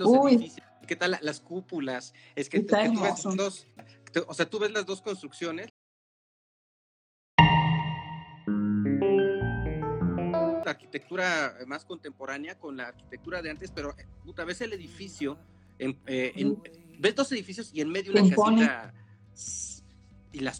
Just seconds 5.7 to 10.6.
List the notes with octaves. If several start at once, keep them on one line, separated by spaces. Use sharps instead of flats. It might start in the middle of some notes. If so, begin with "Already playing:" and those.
A#5
G#2
C#3
G3
G6
A#1
D#3
A4
F2
F3
E4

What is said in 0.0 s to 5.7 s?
los edificios? ¿Qué tal las cúpulas? Es que, tú ves dos, o sea, tú ves las dos construcciones,